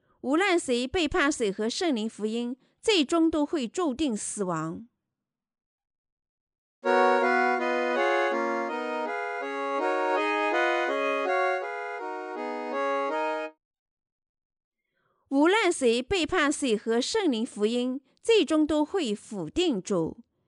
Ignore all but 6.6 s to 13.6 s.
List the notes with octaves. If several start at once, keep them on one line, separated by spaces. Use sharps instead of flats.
B3 F#4 A#4 C#5
B3 F#4 B4 F5
B3 F4 B4 D#5
F4 G#4 C#5 F#5
A#3 C#4 F4
B3 D#4 A#4 D#5
G#4 B4 F5
C#4 G#4 C#5
D#4 F#4 A#4 C#5
D#4 G#4 D#5 G#5
F4 B4 D#5 F#5
C#4 G#4 D#5 G#5
F#4 C#5 F5
G#4 B4 F5
D#4 F#4 A#4
B3 D#4 G#4
C#4 G#4 C#5
D#4 A#4 D#5 G#5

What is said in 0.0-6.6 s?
无论谁背叛谁和圣灵福音，最终都会注定死亡。